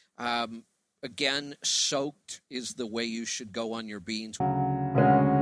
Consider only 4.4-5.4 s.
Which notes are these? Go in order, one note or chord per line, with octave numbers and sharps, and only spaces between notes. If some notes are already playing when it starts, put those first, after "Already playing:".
Already playing: D2 C#3 F#3
D2 C#3 G#3 C#4 F#4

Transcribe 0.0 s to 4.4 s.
Um, again, soaked is the way you should go on your beans.